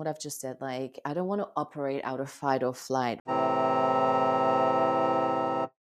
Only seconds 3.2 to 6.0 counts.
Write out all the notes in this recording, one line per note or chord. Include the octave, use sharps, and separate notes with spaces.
A2 C3 E3 C4 A#5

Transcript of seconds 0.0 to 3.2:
What I've just said, like I don't want to operate out of fight or flight,